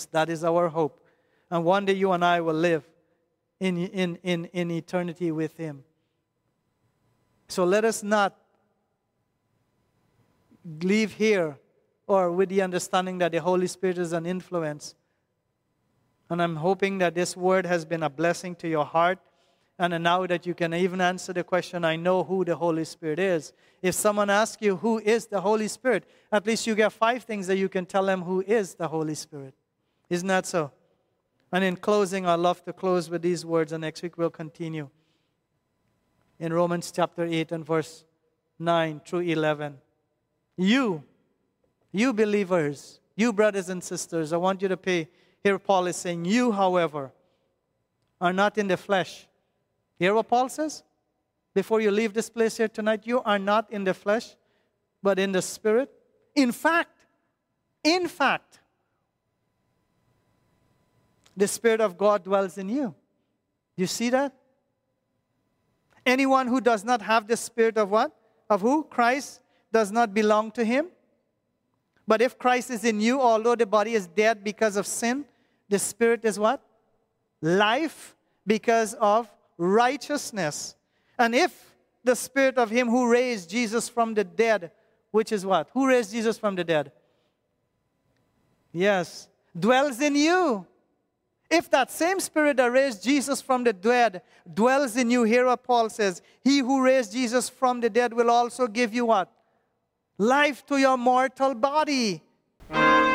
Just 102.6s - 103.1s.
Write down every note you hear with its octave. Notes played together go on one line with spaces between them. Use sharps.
D#3 A#3 C#4 C5